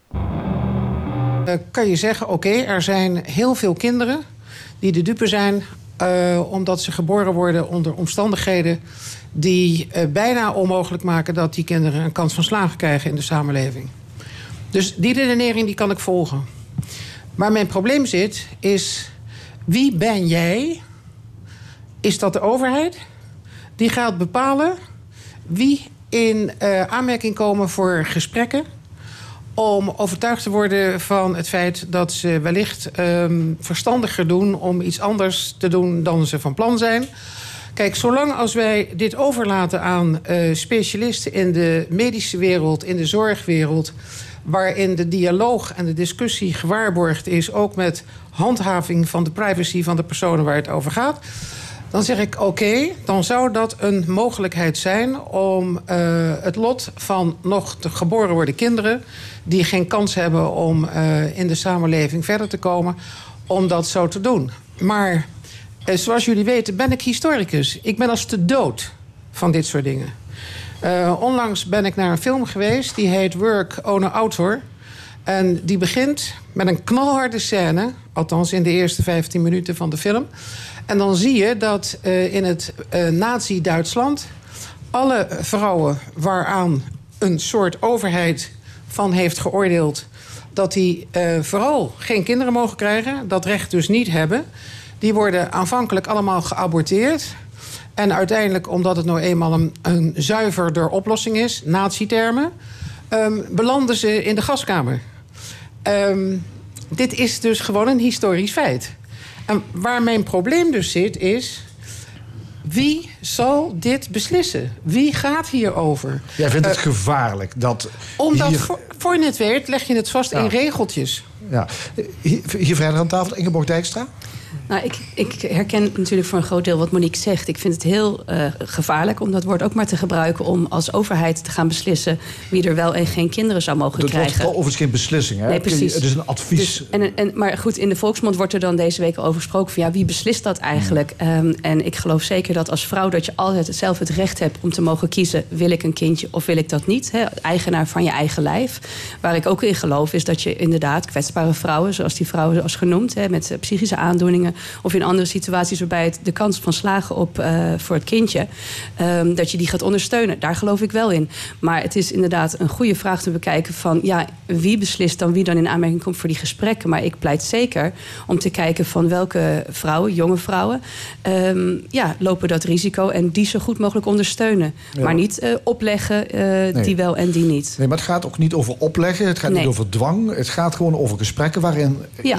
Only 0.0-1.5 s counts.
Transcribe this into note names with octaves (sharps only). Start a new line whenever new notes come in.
D2 G2
F2 A2 D#3
D#2 B2 F#3 G3
D#2
B2 D4